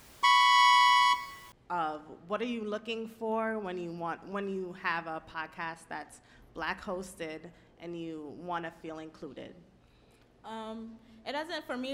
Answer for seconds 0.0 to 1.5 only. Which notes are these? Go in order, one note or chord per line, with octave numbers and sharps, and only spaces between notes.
B5 C#6